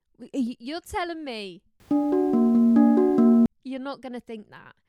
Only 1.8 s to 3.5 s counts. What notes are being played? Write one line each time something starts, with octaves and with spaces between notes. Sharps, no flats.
D4
F#4
A#3
A#3
D4
F#4
A#3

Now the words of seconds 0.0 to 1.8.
You're telling me